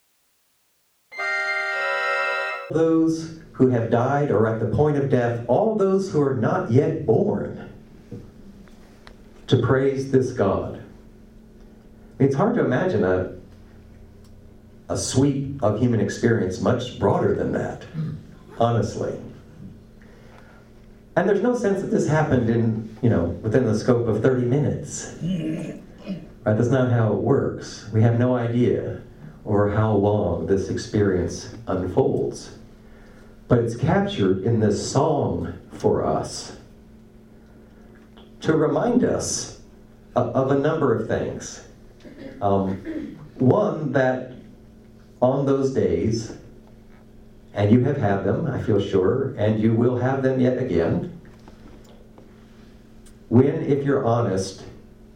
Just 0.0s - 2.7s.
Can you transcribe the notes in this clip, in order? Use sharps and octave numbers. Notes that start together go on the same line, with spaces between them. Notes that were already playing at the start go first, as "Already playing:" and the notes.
G4 D#5 F5 C7
B4 C#5 E6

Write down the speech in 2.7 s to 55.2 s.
those who have died or at the point of death, all those who are not yet born, to praise this God. It's hard to imagine a, a sweep of human experience much broader than that, honestly. And there's no sense that this happened in, you know, within the scope of 30 minutes. Right? That's not how it works. We have no idea or how long this experience unfolds. But it's captured in this song for us to remind us of a number of things. Um, one, that on those days, and you have had them, I feel sure, and you will have them yet again, when, if you're honest,